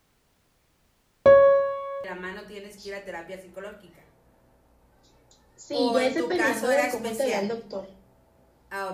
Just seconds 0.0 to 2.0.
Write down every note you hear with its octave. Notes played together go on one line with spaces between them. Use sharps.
C#5